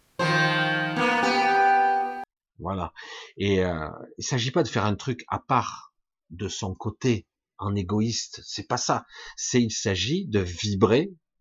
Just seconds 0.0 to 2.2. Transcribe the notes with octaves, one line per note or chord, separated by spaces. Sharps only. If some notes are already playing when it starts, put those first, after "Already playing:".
D#3 F3 C5
A#3 B3
B3 G4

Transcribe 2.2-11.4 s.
Voilà. Et euh, il s'agit pas de faire un truc à part de son côté, en égoïste. C'est pas ça. C'est il s'agit de vibrer